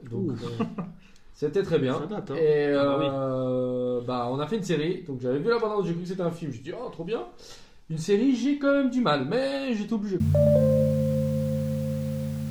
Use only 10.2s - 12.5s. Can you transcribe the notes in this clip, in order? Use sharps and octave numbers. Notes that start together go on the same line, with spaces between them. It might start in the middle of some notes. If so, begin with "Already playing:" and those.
Already playing: F#2 D3 A3
D5
D5
C5